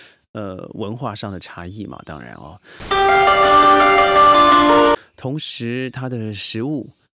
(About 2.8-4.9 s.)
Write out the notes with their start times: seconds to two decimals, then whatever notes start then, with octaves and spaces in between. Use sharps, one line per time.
2.91 G4
3.08 F5
3.27 D5
3.45 D4
3.62 G4
3.80 F5
3.98 D5
4.16 D4
4.34 F4
4.52 D4
4.69 A#4